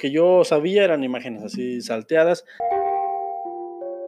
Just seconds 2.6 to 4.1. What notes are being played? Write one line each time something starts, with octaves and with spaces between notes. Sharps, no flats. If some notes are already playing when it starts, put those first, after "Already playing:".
Already playing: A#4 F5 G5
G4 G5
G4
F4
C#5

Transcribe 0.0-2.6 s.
que yo sabía eran imágenes así salteadas